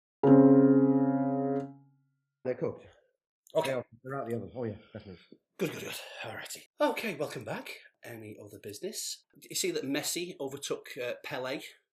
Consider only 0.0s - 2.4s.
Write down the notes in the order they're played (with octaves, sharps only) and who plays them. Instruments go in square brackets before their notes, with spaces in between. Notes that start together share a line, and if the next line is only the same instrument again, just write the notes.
[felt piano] C#3 C4